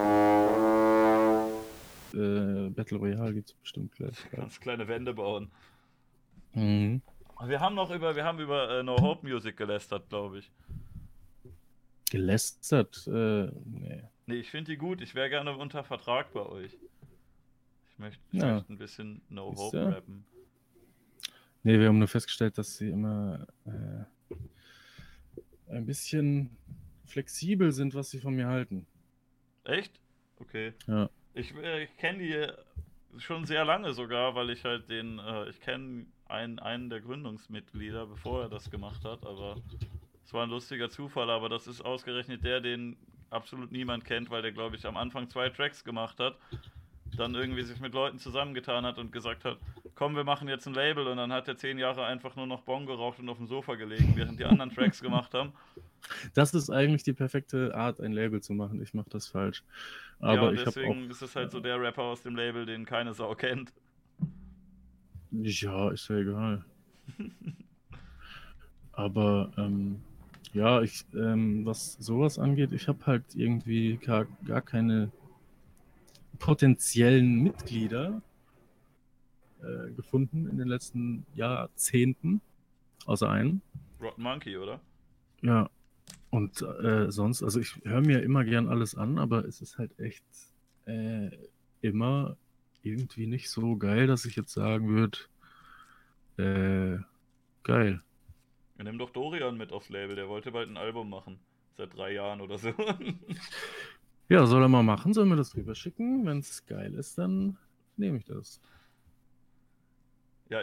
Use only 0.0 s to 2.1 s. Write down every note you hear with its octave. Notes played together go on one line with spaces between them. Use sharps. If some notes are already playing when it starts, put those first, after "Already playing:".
Already playing: G#2
A2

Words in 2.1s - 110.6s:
äh, Battle Royale gibt es bestimmt gleich. Ganz kleine Wände bauen. Mhm. Wir haben noch über, wir haben über äh, No Hope Music gelästert, glaube ich. Gelästert, äh, nee. Nee, ich finde die gut. Ich wäre gerne unter Vertrag bei euch. Ich möchte, ich Ja. möchte ein bisschen No Hope rappen. Nee, wir haben nur festgestellt, dass sie immer äh, ein bisschen flexibel sind, was sie von mir halten. Echt? Okay. Ja. Ich, äh, ich kenne die schon sehr lange sogar, weil ich halt den, äh, ich kenne einen, einen der Gründungsmitglieder, bevor er das gemacht hat, aber es war ein lustiger Zufall, aber das ist ausgerechnet der, den absolut niemand kennt, weil der, glaube ich, am Anfang zwei Tracks gemacht hat, dann irgendwie sich mit Leuten zusammengetan hat und gesagt hat, komm, wir machen jetzt ein Label und dann hat er zehn Jahre einfach nur noch Bon geraucht und auf dem Sofa gelegen, während die anderen Tracks gemacht haben. Das ist eigentlich die perfekte Art, ein Label zu machen. Ich mache das falsch. ja, Aber habe deswegen auch. ist es halt so der Rapper aus dem Label, den keine Sau kennt. Ja, ist ja egal. Aber ähm, ja, ich, ähm, was sowas angeht, ich habe halt irgendwie gar, gar keine potenziellen Mitglieder äh, gefunden in den letzten Jahrzehnten. Außer einen. Rotten Monkey, oder? Ja. Und äh, sonst, also ich höre mir immer gern alles an, aber es ist halt echt äh, immer irgendwie nicht so geil, dass ich jetzt sagen würde, äh, geil. Wir nehmen doch Dorian mit aufs Label, der wollte bald ein Album machen. Seit drei Jahren oder so. Ja, soll er mal machen, soll mir das rüberschicken. Wenn es geil ist, dann nehme ich das. ja,